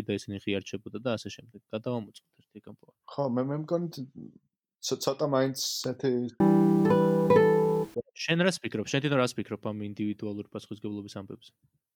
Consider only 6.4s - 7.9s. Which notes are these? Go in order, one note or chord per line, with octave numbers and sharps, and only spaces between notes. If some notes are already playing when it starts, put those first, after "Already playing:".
Already playing: E3 G3 D4
A4
B4
B4
A4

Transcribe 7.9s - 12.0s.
შენ რას ფიქრობ? შენ თვითონ რას ფიქრობ ამ ინდივიდუალური პასუხისგებლობის ამბებზე